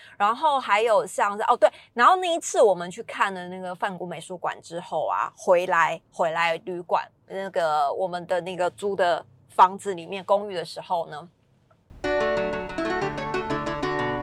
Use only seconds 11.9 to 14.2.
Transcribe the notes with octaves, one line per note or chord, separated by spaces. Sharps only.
D4 F#4
A3
F#3
F#3
F#3
E4
A3 F#4
D3 G4
A3 C#5
A3 F#4
D3 E4
D3 E4
D3 F#4
B2